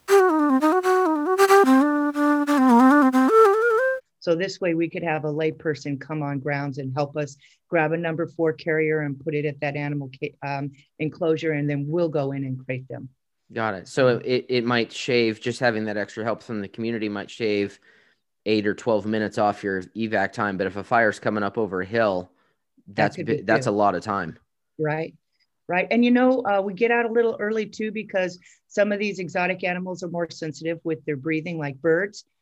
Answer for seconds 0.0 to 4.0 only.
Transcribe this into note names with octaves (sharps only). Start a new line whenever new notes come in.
G4
F#4
D#4
D4
C4
D#4
F#4
F#4
D#4
D4
F#4
G4
G4
C4
D4
D4
D4
C4
A#3
C4
D4
C4
C4
A4
G4
A4
A#4
A4
C5